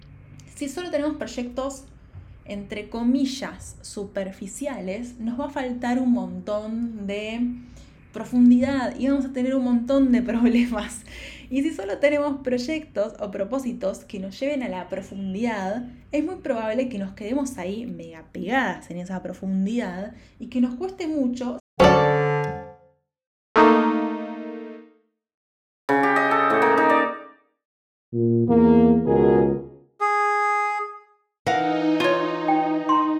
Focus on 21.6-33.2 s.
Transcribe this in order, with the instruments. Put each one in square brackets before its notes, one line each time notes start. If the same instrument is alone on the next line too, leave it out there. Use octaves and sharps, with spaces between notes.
[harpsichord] F#2 D4 [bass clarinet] D3 [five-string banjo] C#4 A4 D5 [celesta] C5
[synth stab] A3 A#3 D#4
[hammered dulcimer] C#3
G4
D#5
A4
A2
A#3
D#4
D5
[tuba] A#2
[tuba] E2 [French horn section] A#3
[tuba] C#2 [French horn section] B2 G#4 A#4
[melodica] G#4
[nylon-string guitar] E3 [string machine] D#4 [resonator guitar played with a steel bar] A#4 F5 F#5
[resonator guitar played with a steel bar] F4 C#5
[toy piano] G5
A#5 C6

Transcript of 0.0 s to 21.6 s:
si solo tenemos proyectos, entre comillas, superficiales, nos va a faltar un montón de profundidad y vamos a tener un montón de problemas. Y si solo tenemos proyectos o propósitos que nos lleven a la profundidad, es muy probable que nos quedemos ahí mega pegadas en esa profundidad y que nos cueste mucho